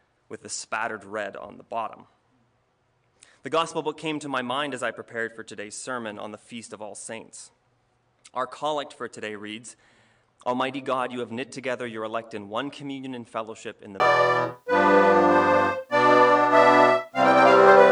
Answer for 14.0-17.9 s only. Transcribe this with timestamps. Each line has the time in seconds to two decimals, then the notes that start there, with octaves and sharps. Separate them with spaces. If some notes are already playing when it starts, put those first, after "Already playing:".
Already playing: E2 B2 B3 D5
14.68 G2 F3 B3 D4 B4
15.30 C5
15.91 B2 B3 D4 D5
16.53 E5
17.14 E2 C3 G3 C4 F5
17.25 G5
17.35 G5
17.45 F5
17.66 C5
17.76 B4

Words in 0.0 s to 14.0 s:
with the spattered red on the bottom. The gospel book came to my mind as I prepared for today's sermon on the Feast of All Saints. Our collect for today reads Almighty God, you have knit together your elect in one communion and fellowship in the